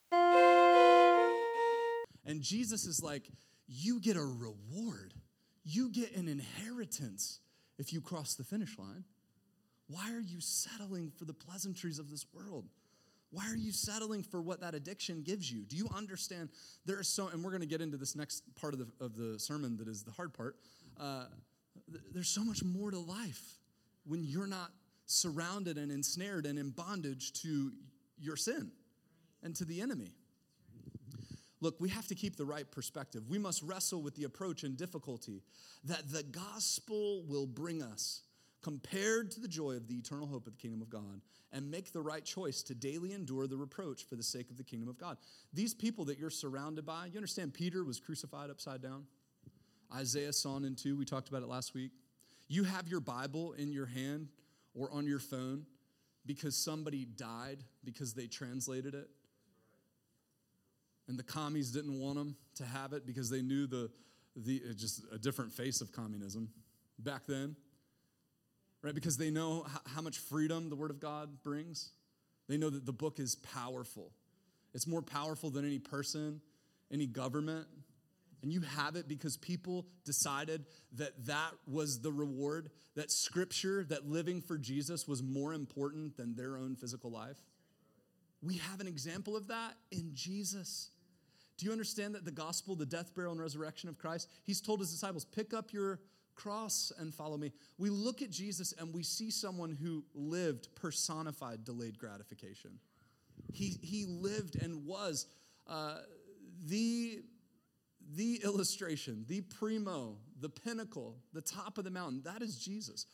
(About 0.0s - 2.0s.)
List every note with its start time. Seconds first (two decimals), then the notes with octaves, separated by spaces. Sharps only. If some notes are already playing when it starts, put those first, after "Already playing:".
0.13 F4
0.33 C5
0.74 B4
1.14 A#4
1.55 A#4